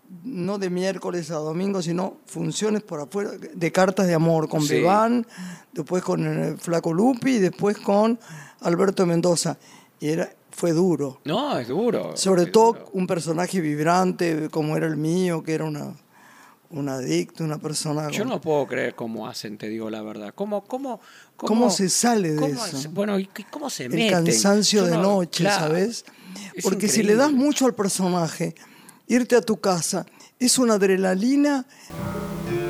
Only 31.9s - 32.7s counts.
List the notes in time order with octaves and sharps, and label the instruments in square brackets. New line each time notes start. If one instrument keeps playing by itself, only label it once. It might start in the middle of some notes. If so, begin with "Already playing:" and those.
Already playing: [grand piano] E2 E3
C2
G#3
E3
[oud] D3 [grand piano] F4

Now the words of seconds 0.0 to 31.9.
no de miércoles a domingo, sino funciones por afuera, de cartas de amor, con Sí. Bebán, después con el Flaco Lupi y después con Alberto Mendoza. Y era, fue duro. No, es duro. Sobre es todo duro. un personaje vibrante como era el mío, que era una, un adicto, una persona... Yo con- no puedo creer cómo hacen, te digo la verdad. ¿Cómo, cómo, ¿Cómo se sale de cómo eso? es- bueno, ¿y cómo se el meten? cansancio Yo de no- noche, claro, ¿sabes? es Porque si le das mucho al personaje, irte a tu casa, es una adrenalina